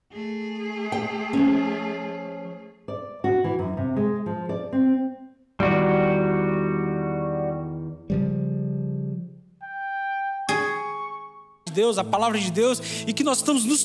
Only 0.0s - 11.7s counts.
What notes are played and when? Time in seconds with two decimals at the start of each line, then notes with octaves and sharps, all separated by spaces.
0.12 A3 G#4
0.92 G5
1.33 F3 C#4
2.88 D5
3.24 F#4
3.44 E3
3.59 F#2
3.77 C3
3.96 G#3
4.26 F3
4.49 D5
4.73 C4
5.60 E2 D#3 G3 F#4
8.10 C#3 F3 G3
9.62 G5
10.49 G#4 C#6